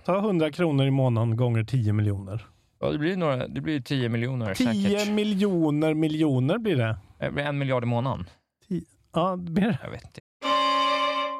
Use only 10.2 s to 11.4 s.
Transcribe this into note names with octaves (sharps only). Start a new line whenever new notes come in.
C#4 C5 D5